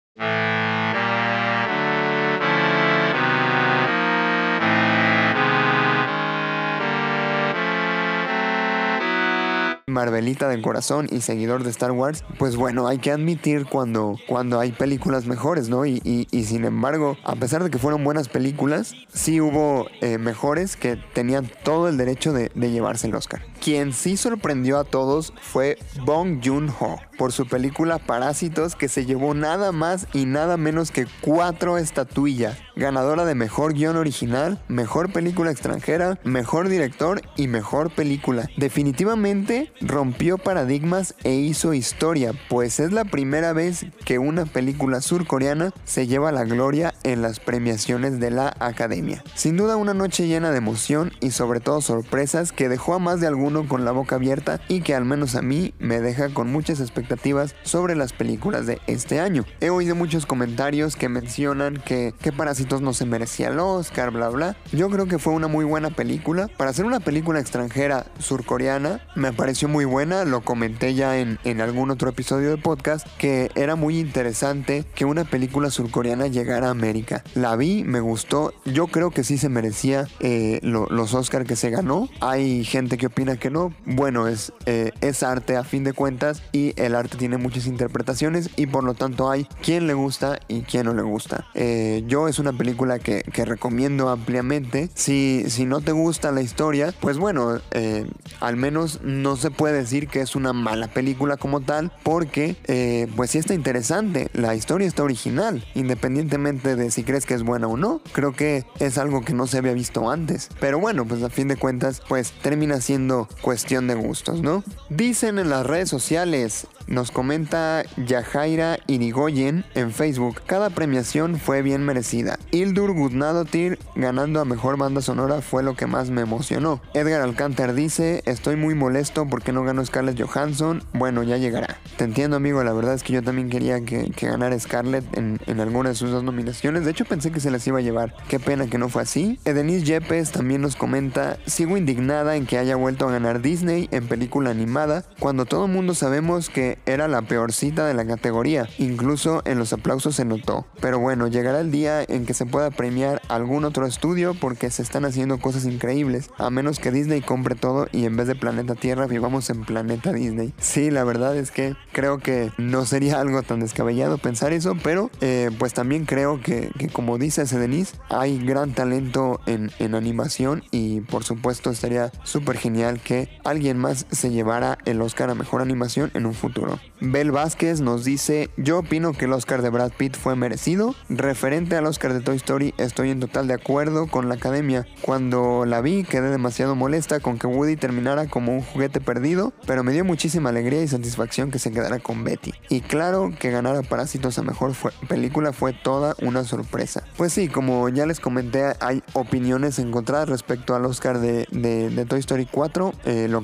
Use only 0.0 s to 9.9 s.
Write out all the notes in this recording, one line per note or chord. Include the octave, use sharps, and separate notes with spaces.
A2 E3 A3
A#2 G3 A#3
D3 F#3 A3
D3 F3 A3 C#4 E4
C3 D#3 F#3 B3
F3 A#3 D#4
A2 E3 A3 C4 D#4
C3 D#3 G#3 B3
D#3 G#3 C#4
D3 G3 A#3
F3 A3 C#4
F#3 A3 C4
F#3 B3 E4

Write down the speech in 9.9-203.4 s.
Marvelita de corazón y seguidor de Star Wars, pues bueno, hay que admitir cuando, cuando hay películas mejores, ¿no? Y, y, sin embargo, a pesar de que fueron buenas películas, sí hubo eh, mejores que tenían todo el derecho de, de llevarse el Oscar. Quien sí sorprendió a todos fue Bong Joon-ho por su película Parásitos que se llevó nada más y nada menos que cuatro estatuillas, ganadora de mejor guion original, mejor película extranjera, mejor director y mejor película. Definitivamente rompió paradigmas e hizo historia, pues es la primera vez que una película surcoreana se lleva la gloria en las premiaciones de la Academia. Sin duda una noche llena de emoción y sobre todo sorpresas que dejó a más de alguno con la boca abierta y que al menos a mí me deja con muchas expectativas sobre las películas de este año. He oído muchos comentarios que mencionan que, que Parásitos no se merecía el Oscar, bla bla. Yo creo que fue una muy buena película. Para ser una película extranjera surcoreana, me pareció muy buena. Lo comenté ya en, en algún otro episodio de podcast que era muy interesante que una película surcoreana llegara a América. La vi, me gustó. Yo creo que sí se merecía eh, los Oscar que se ganó. Hay gente que opina que no. Bueno, es, eh, es arte a fin de cuentas y el arte tiene muchas interpretaciones y por lo tanto hay quien le gusta y quien no le gusta. Eh, yo es una película que, recomiendo ampliamente. Si, si no te gusta la historia, pues bueno, eh, al menos no se puede decir que es una mala película como tal, porque eh, pues sí está interesante. La historia está original, independientemente de si crees que es buena o no. Creo que es algo que no se había visto antes. Pero bueno, pues a fin de cuentas, pues termina siendo cuestión de gustos, ¿no? Dicen en las redes sociales, nos comenta Yajaira Irigoyen en Facebook. Cada premiación fue bien merecida. Hildur Gudnadotir ganando a mejor banda sonora fue lo que más me emocionó. Edgar Alcántar dice: Estoy muy molesto porque no ganó Scarlett Johansson. Bueno, ya llegará. Te entiendo, amigo. La verdad es que yo también quería que, ganara Scarlett en, en, alguna de sus dos nominaciones. De hecho, pensé que se las iba a llevar. Qué pena que no fue así. Edenise Yepes también nos comenta: Sigo indignada en que haya vuelto a ganar Disney en película animada cuando todo mundo sabemos que era la peorcita de la categoría, incluso en los aplausos se notó. Pero bueno, llegará el día en que se pueda premiar algún otro estudio porque se están haciendo cosas increíbles, a menos que Disney compre todo y en vez de planeta Tierra vivamos en planeta Disney. Sí, la verdad es que creo que no sería algo tan descabellado pensar eso, pero eh, pues también creo que, como dice ese Denise, hay gran talento en, en animación y por supuesto estaría súper genial que alguien más se llevara el Oscar a Mejor Animación en un futuro. Bel Vázquez nos dice, yo opino que el Oscar de Brad Pitt fue merecido. Referente al Oscar de Toy Story, estoy en total de acuerdo con la academia. Cuando la vi quedé demasiado molesta con que Woody terminara como un juguete perdido, pero me dio muchísima alegría y satisfacción que se quedara con Betty. Y claro que ganar a Parásitos a Mejor Película fue toda una sorpresa. Pues sí, como ya les comenté, hay opiniones encontradas respecto al Oscar de, Toy Story 4. Eh, lo